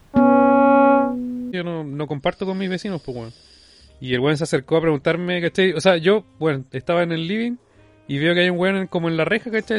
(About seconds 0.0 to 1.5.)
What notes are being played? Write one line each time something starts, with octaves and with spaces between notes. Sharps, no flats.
B3 C#4